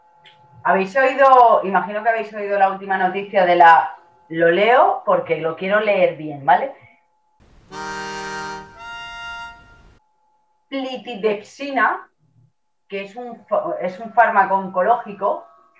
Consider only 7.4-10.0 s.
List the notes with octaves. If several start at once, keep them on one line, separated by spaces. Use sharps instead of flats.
D#3 G3 A#4
F5 A#5